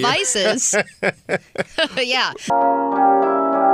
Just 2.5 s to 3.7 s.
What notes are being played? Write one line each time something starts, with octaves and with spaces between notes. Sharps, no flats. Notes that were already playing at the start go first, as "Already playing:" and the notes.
Already playing: F3 A#3 C#4 F4 C#5 F5
C#3
G3 C#4
C#3 E4 E5
G3 C#4